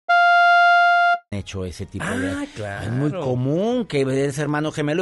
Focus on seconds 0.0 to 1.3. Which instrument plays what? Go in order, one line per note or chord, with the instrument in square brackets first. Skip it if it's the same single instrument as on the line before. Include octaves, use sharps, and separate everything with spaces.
[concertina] F5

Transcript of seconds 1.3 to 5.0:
hecho ese tipo de... Ah, claro. Es muy común que ese hermano gemelo